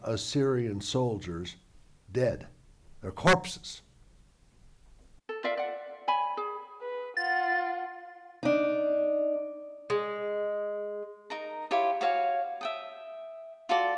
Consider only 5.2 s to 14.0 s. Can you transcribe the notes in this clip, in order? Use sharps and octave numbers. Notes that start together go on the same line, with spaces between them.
A4
F4 D5 E5 F5
D5 F#5
C#5 G#5 B5
G#4
B4
F4 F#5 A6
D4 D#4
G#3
D#4 A#4 A#5
E4 F4 G4 C#5
F#4 C#5 F5 G#5
E5 G5 D#6
F4 F#4 A4 D5